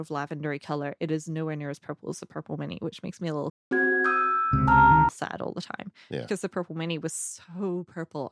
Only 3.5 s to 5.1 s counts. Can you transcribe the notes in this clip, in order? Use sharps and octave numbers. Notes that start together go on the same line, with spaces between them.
C4 F#4 G#6
D#6 E6 G6
C#2 C3
A5 A#5 F6
D#3